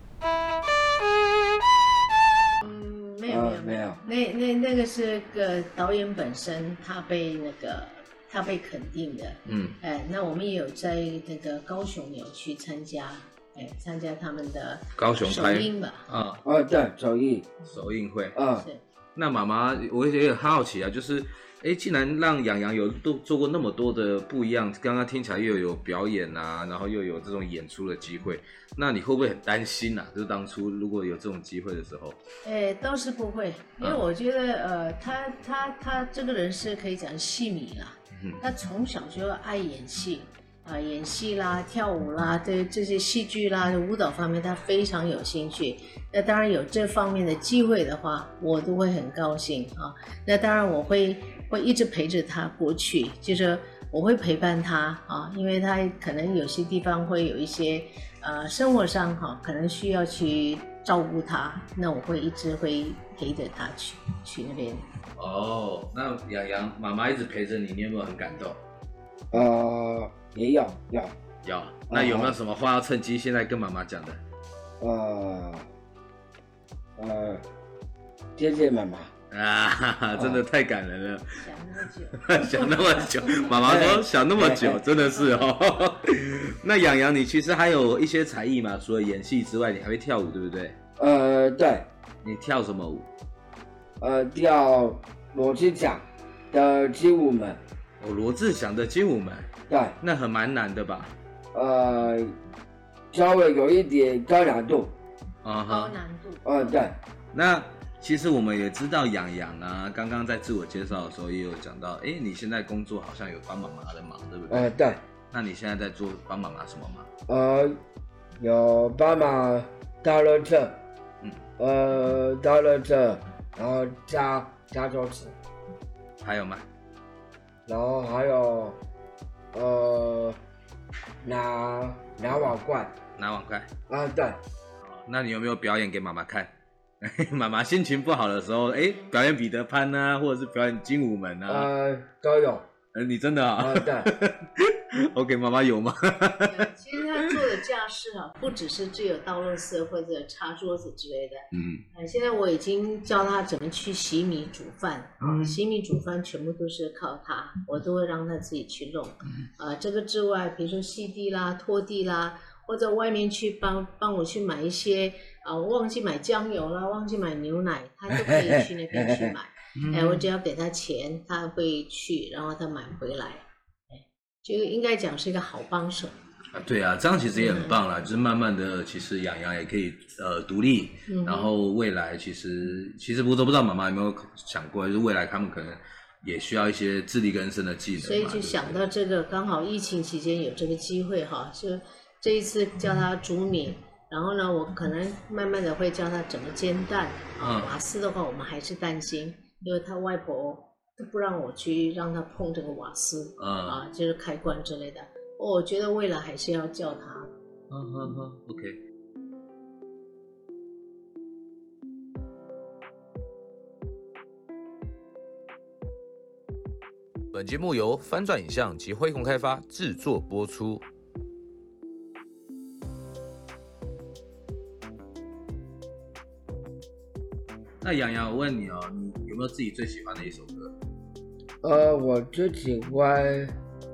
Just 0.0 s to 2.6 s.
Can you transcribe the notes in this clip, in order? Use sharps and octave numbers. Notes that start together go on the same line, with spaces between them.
E4
D5
G#4
B5
A5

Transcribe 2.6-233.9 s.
嗯，没有没有没有，那那那个是个导演本身，他被那个他被肯定的。嗯，哎，那我们也有在那个高雄有去参加，哎，参加他们的高雄首映吧。啊，啊对，首映首映会。啊，是。那妈妈，我也很好奇啊，就是。哎，既然让洋洋有都做过那么多的不一样，刚刚听起来又有表演啊，然后又有这种演出的机会，那你会不会很担心呐、啊？就是当初如果有这种机会的时候，哎，倒是不会，因为我觉得，嗯、呃，他他他这个人是可以讲戏迷啦，嗯、他从小就爱演戏。啊，演戏啦、跳舞啦，对这些戏剧啦、舞蹈方面，他非常有兴趣。那当然有这方面的机会的话，我都会很高兴啊。那当然我会会一直陪着他过去，就是我会陪伴他啊，因为他可能有些地方会有一些呃生活上哈、啊，可能需要去照顾他，那我会一直会陪着他去去那边。哦，那洋洋妈妈一直陪着你，你有没有很感动？呃。也要要要，那有没有什么话要趁机现在跟妈妈讲的？呃呃，谢谢妈妈啊哈哈，真的太感人了。想那么久， 想那么久，妈妈说想那么久，真的是哦。那洋洋，你其实还有一些才艺嘛？除了演戏之外，你还会跳舞，对不对？呃，对。你跳什么舞？呃，跳罗志祥的精武门。哦，罗志祥的精武门。对，那很蛮难的吧？呃，稍微有一点高难度。啊哈，高难度。嗯，对。那其实我们也知道，洋洋啊，刚刚在自我介绍的时候也有讲到，哎，你现在工作好像有帮妈妈的忙，对不对？呃，对。那你现在在做帮妈妈什么忙？呃，有帮忙倒垃圾，嗯，呃，倒垃圾，然后加加桌子，还有吗？然后还有，呃，拿拿碗筷，拿碗筷。啊，对。那你有没有表演给妈妈看？妈妈心情不好的时候，哎，表演彼得潘啊，或者是表演精武门啊？呃，都有。呃，你真的啊？啊，对。OK，妈妈有吗？其实他做的家事啊，不只是只有倒垃圾或者擦桌子之类的。嗯，呃，现在我已经教他怎么去洗米煮饭。嗯，洗米煮饭全部都是靠他，我都会让他自己去弄。嗯，呃，这个之外，比如说吸地啦、拖地啦，或者外面去帮帮我去买一些啊，呃，忘记买酱油啦，忘记买牛奶，他都可以去那边去买。哎，我只要给他钱，他会去，然后他买回来。就应该讲是一个好帮手啊，对啊，这样其实也很棒啦。嗯、就是慢慢的，其实养羊也可以呃独立，嗯、然后未来其实其实不都不知道妈妈有没有想过，就是未来他们可能也需要一些自力更生的技能。所以就想到这个，刚好疫情期间有这个机会哈，就这一次教他煮米，然后呢，我可能慢慢的会教他怎么煎蛋。啊、嗯，瓦斯的话，我们还是担心，因为他外婆。不让我去让他碰这个瓦斯，啊，啊，就是开关之类的。我觉得未来还是要叫他。嗯嗯嗯，OK。本节目由翻转影像及辉鸿开发制作播出。那洋洋，我问你哦，你有没有自己最喜欢的一首歌？呃，我最喜欢，